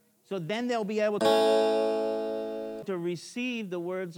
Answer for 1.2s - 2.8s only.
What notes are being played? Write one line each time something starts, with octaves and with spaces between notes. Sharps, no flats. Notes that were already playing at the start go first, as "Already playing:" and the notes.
A2 C#4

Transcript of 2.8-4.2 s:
to receive the words